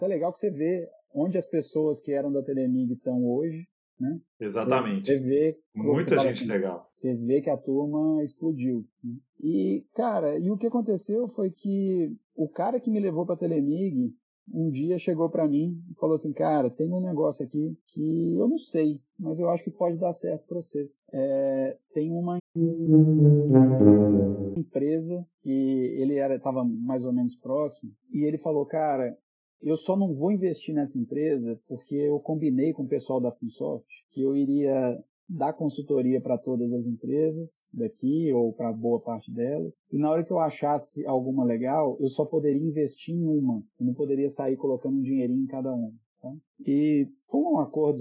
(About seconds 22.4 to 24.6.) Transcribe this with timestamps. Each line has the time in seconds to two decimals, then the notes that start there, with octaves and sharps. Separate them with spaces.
22.56 E3
22.87 D#3
23.18 D3
23.50 C3
23.80 G#2
24.11 G2